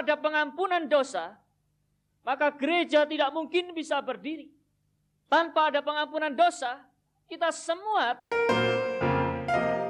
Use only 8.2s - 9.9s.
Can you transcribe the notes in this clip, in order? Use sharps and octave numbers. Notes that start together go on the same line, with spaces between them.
A#4
A#2 F#3 A#3 C5
F2 C#3 F3 A#3
F5
C3 F3 A#3 D#5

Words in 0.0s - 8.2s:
ada pengampunan dosa, maka gereja tidak mungkin bisa berdiri. Tanpa ada pengampunan dosa, kita semua